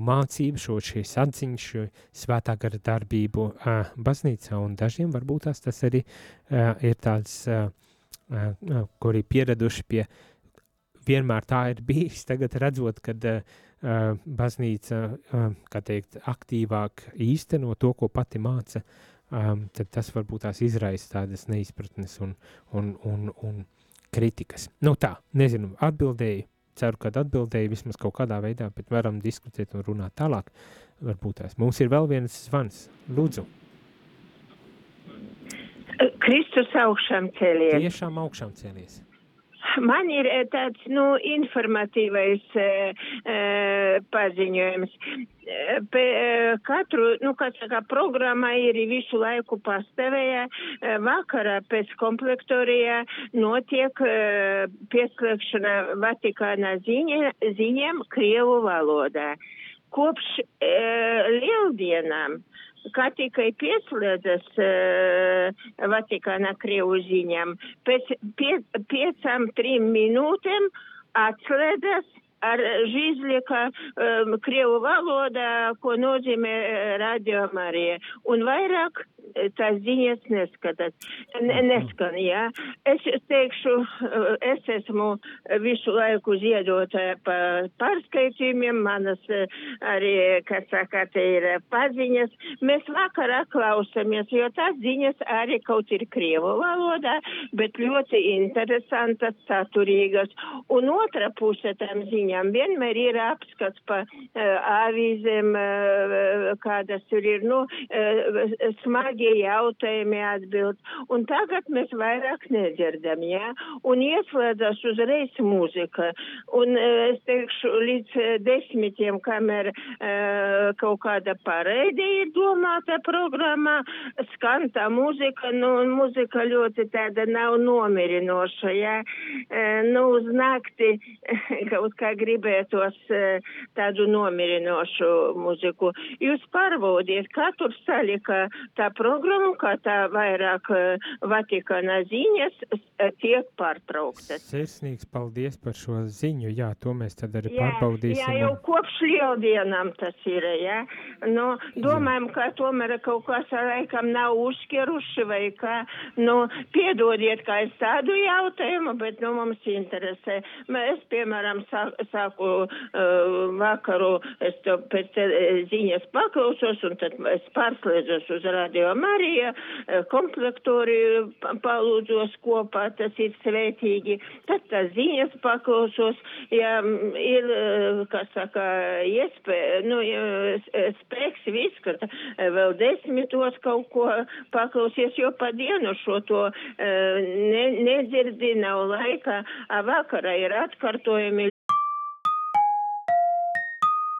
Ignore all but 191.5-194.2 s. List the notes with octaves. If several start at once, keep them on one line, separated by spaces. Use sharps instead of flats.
D6
D#6
G#5
F5
A#6
D#6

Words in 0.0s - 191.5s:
mācību, šo šīs atziņas, šo svētā gara darbību uh, baznīcā, un dažiem varbūt tās tas arī uh, ir tāds, uh, uh, kuri pieraduši pie vienmēr tā ir bijis, tagad redzot, kad uh, baznīca, uh, kā teikt, aktīvāk īsteno to, ko pati māca, um, tad tas varbūt tās izraisa tādas neizpratnes un, un, un, un kritikas. Nu tā, nezinu, atbildēju, ceru, ka atbildēju vismaz kaut kādā veidā, bet varam diskutēt un runāt tālāk. Varbūt tās. Mums ir vēl viens zvans. Lūdzu. Kristus augšām cēlies. Tiešām augšām cēlies. Man ir eh, tāds, nu, informatīvais e, e, paziņojums. Pe, katru, nu, kā saka, programma ir visu laiku pastāvēja. Vakarā pēc komplektorijā notiek pieslēgšana Vatikāna ziņa, ziņiem Krievu valodā. Kopš e, lieldienām kā tikai pieslēdzas uh, Vatikāna Krievu ziņām, pēc pie, piecām, trim minūtēm atslēdzas ar žīzlieka um, Krievu valodā, ko nozīmē Radio Marija. Un vairāk tās ziņas neskatās, neskan, jā. Es teikšu, es esmu visu laiku ziedotāja pa pārskaitījumiem, manas arī, kā saka, te ir paziņas. Mēs vakarā klausamies, jo tās ziņas arī kaut ir krievu valodā, bet ļoti interesantas, saturīgas. Un otra puse tam ziņām vienmēr ir apskats pa uh, avīzēm, uh, kādas tur ir, nu, uh, smagi smagi jautājumi atbild, un tagad mēs vairāk nedzirdam, jā, ja? un ieslēdzas uzreiz mūzika, un es teikšu līdz desmitiem, kamēr kaut kāda pareidi ir domāta programmā, skan tā mūzika, nu, un mūzika ļoti tāda nav nomierinoša, jā, ja? nu, uz nakti kaut kā gribētos uh, tādu nomierinošu mūziku. Jūs pārbaudiet, kā tur salika tā programmu, kā tā vairāk uh, Vatikāna ziņas uh, tiek pārtrauktas. Sirsnīgs paldies par šo ziņu. Jā, to mēs tad arī Jā, pārbaudīsim. jā, jau kopš lieldienām tas ir, jā. Nu, domājam, ka tomēr kaut kas laikam nav uzskeruši vai kā. Nu, piedodiet, kā es tādu jautājumu, bet, nu, mums interesē. Es, piemēram, sāku uh, vakaru, es to pēc ziņas paklausos, un tad es pārslēdzos uz Radio Marija, uh, komplektoriju pa- palūdzos kopā, tas ir svētīgi. Tad tas ziņas paklausos, ja ir, kā saka, iespēja, nu, spēks viss, ka uh, vēl desmitos kaut ko paklausies, jo pa dienu šo to ne, nedzirdi, nav laika, a vakarā ir atkārtojumi